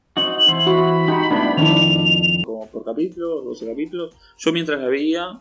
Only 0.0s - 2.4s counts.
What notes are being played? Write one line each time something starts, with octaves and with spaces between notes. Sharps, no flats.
C4 D#4 F#4 F#7
E3 E4 C5
F#4 B5
D#4 F#4 G4
A3 B3 C4 D4 E4
F2 D#3 D4 E4 F7